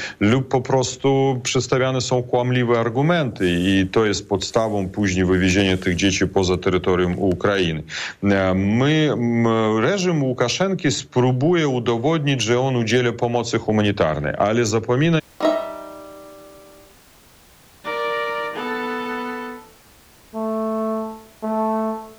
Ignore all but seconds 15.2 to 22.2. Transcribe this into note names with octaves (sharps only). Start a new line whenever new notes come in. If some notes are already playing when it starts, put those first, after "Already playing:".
G3 D#4 E5
A#4 D5
B3 A4
A3
A3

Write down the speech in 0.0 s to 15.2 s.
lub po prostu przedstawiane są kłamliwe argumenty i to jest podstawą później wywiezienia tych dzieci poza terytorium Ukrainy. My, reżim Łukaszenki spróbuje udowodnić, że on udziela pomocy humanitarnej, ale zapomina